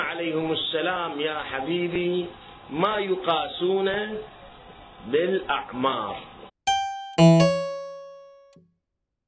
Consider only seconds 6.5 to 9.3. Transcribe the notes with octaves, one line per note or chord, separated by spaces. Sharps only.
G5
E3
C#5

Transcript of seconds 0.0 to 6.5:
عليهم السلام يا حبيبي ما يقاسون بالأعمار